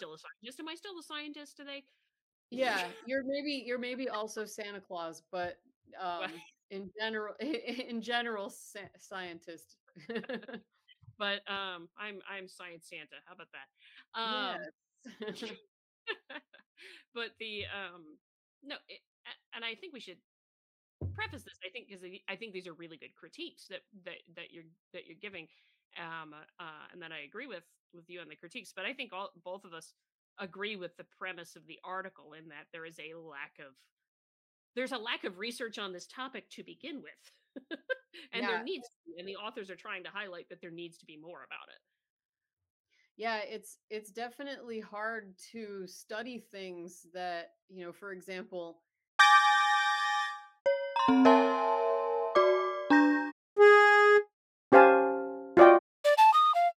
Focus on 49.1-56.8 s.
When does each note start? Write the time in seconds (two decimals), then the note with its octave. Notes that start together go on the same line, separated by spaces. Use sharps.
49.19 G#5 D6 G6 A6 A#6
50.66 C#5
50.96 A#5 C6
51.08 C4
51.25 A#4 C#5 E5 G#5 A5 C6
52.35 F#4 D5 D6
52.90 D4 A#5 G6 A#6
53.59 G#4
54.72 C#4 G4 C5 F5 G#5 A5
55.57 F4 F#4 D5 D#5 G5
56.05 D5
56.18 A5
56.34 D#6
56.55 F5